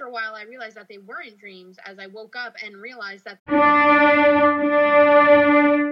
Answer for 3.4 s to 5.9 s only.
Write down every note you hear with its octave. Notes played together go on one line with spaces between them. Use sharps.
D4
D4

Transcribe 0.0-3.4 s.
a while, I realized that they weren't dreams as I woke up and realized that